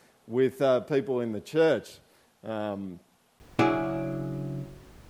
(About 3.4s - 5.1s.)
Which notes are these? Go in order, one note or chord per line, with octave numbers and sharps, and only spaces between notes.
C#3 F#3 D4 E4 G#4 E5